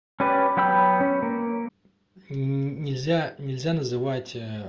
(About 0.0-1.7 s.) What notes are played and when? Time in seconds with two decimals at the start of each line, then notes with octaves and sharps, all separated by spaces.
0.20 C#4 G4 B4 D5
0.57 F#3 B3 G5 B5 E6
1.01 C#4
1.23 A#3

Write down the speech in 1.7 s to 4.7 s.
нельзя, нельзя называть